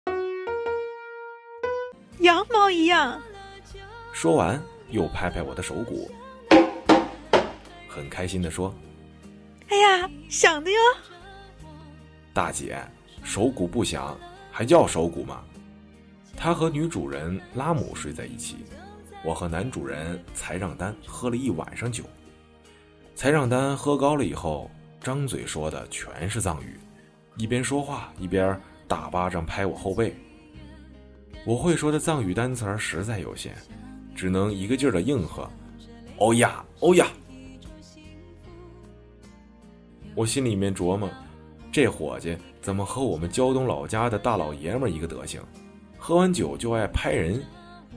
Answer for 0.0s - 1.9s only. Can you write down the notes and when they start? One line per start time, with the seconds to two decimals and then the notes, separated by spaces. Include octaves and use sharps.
0.07 F#4
0.47 A#4
0.66 A#4
1.63 B4